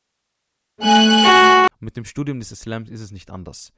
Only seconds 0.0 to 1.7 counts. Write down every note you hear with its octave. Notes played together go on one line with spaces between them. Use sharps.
A3 G#5 F#6
F#4